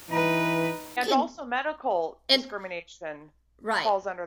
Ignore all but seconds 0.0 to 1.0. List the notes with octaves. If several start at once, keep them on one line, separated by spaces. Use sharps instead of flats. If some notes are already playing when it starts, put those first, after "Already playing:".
E3 D#4 B4